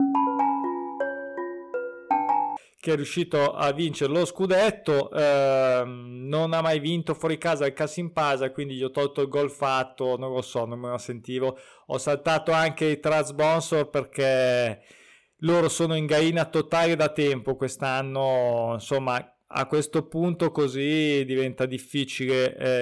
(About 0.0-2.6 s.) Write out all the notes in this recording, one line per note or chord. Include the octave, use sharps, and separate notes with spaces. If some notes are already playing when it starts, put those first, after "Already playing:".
Already playing: C#4
A5 B5
B4
G#5 A#5
F4
C#5
F4
B4
D4 G5 A5
G#5 A#5